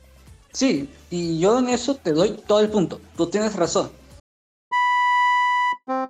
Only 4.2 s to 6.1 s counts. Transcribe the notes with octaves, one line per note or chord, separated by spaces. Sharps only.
B5
C4